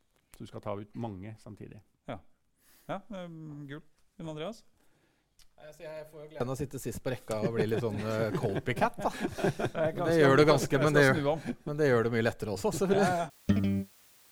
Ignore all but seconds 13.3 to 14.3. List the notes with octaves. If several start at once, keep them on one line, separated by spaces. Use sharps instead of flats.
G2 G3
A3
G3